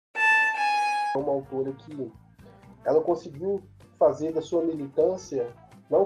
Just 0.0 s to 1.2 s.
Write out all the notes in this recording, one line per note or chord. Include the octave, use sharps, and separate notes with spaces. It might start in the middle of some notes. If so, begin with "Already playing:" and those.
A5
G#5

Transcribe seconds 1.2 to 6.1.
uma autora que ela conseguiu fazer da sua militância, não